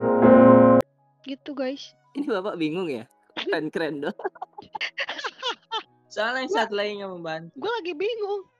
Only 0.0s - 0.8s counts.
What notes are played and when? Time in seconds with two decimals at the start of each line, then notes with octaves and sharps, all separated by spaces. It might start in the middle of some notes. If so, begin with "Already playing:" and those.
Already playing: A#2 G#3 C4 A#4
0.22 A#2 G#3 C4